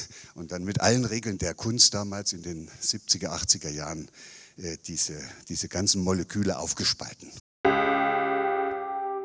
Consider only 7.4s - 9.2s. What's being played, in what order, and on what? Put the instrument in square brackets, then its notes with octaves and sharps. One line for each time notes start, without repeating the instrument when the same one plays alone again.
[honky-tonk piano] C#2 [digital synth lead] G4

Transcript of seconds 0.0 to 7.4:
und dann mit allen Regeln der Kunst damals in den 70er, 80er Jahren diese, diese ganzen Moleküle aufgespalten.